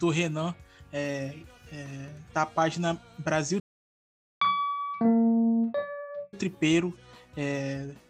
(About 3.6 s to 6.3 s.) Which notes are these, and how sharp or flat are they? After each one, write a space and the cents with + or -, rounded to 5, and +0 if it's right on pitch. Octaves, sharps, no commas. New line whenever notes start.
D6 -45
A#3 -30
D5 -35